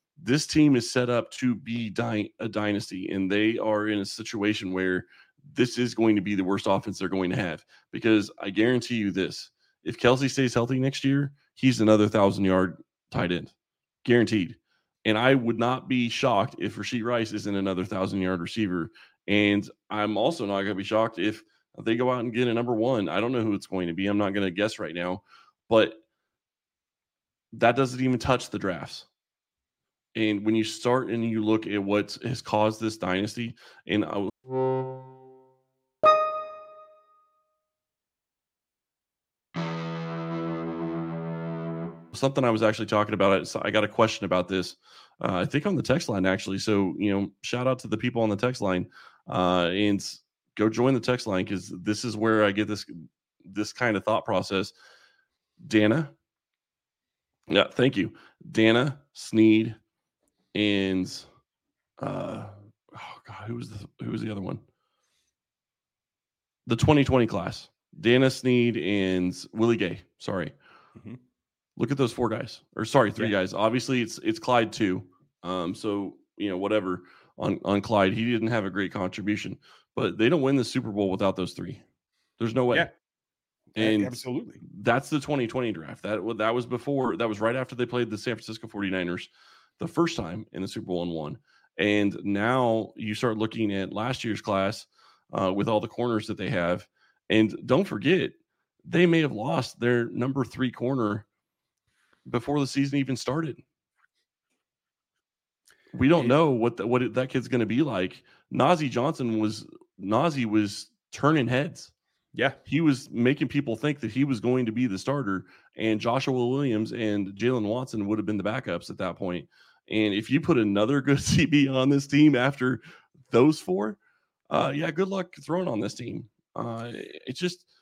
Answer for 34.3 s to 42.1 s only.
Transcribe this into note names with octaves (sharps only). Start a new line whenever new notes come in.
C3
D#5 D#6
E2 E3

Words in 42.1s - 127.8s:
something I was actually talking about I got a question about this. Uh, I think on the text line actually. So you know, shout out to the people on the text line, uh, and go join the text line because this is where I get this this kind of thought process. Danna, yeah, thank you, Danna Sneed, and uh, oh god, who was the who was the other one? The 2020 class. Danna Sneed and Willie Gay. Sorry. Mhm. Look at those four guys. Or sorry, three Yeah. guys. Obviously it's it's Clyde too. Um, so you know, whatever on on Clyde, he didn't have a great contribution, but they don't win the Super Bowl without those three. There's no way. Yeah. And absolutely. that's the 2020 draft. That that was before that was right after they played the San Francisco 49ers the first time in the Super Bowl and won. And now you start looking at last year's class uh, with all the corners that they have. And don't forget, they may have lost their number three corner before the season even started. We don't know what the, what it, that kid's going to be like. Nazeeh Johnson was Nazeeh was turning heads Yeah. he was making people think that he was going to be the starter, and Joshua Williams and Jaylen Watson would have been the backups at that point. And if you put another good CB on this team after those four, uh, yeah, good luck throwing on this team. Uh, it's just